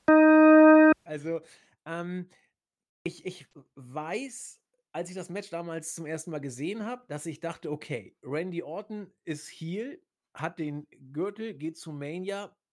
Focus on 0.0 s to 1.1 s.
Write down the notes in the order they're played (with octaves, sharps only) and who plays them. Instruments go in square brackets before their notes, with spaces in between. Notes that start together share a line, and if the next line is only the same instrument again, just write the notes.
[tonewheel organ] D#4